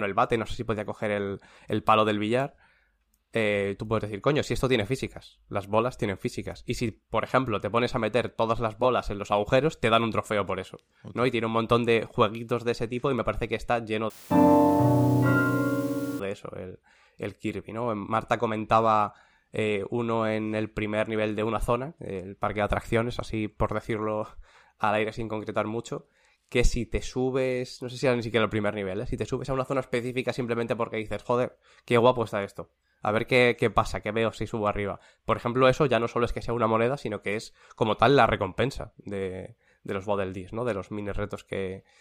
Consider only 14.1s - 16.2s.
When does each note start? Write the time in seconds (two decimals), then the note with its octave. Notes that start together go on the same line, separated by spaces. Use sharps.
14.30 F#1 C4 D4 A5
14.78 B2
15.22 C#4 C5 F6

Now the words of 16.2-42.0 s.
de eso, el, el Kirby, ¿no? Marta comentaba eh, uno en el primer nivel de una zona, el parque de atracciones, así por decirlo al aire sin concretar mucho, que si te subes, no sé si era ni siquiera el primer nivel, ¿eh? si te subes a una zona específica simplemente porque dices, joder, qué guapo está esto. A ver qué, qué pasa, qué veo si subo arriba. Por ejemplo, eso ya no solo es que sea una moneda, sino que es como tal la recompensa de, de los Bottle Ds, ¿no? De los mini retos que,